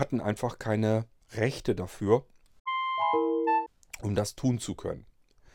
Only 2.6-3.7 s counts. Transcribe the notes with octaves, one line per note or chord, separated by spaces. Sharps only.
C6
E5 G#5 B5
E4 A#4
A5